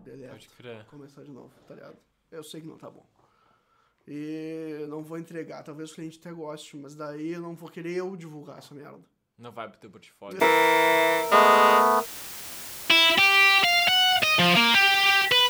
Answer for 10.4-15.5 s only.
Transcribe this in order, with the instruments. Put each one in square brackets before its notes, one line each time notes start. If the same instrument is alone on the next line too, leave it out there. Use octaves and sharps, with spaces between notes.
[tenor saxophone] E3 [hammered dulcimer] A#4 E5
[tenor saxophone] G#3 [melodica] A3 B3
[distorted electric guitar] E4
G4
F5
F#5
D#5
F3
A#3
G4
B4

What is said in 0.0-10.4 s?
Deleta Pode crer. começar de novo, tá ligado? Eu sei que não tá bom. E não vou entregar, talvez o cliente até goste, mas daí eu não vou querer eu divulgar essa merda. Não vai pro teu portfólio.